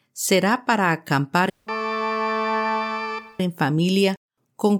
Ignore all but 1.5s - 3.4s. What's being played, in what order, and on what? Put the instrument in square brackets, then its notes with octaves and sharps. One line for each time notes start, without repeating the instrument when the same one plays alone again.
[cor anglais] A3 [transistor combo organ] A4 D6